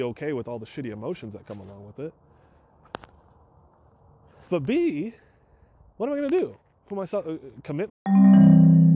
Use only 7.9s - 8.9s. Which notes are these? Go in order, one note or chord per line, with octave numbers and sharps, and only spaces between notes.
G3
C4
G3
E3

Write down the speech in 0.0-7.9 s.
okay with all the shitty emotions that come along with it. But B, what am I going to do? Put myself, uh, commit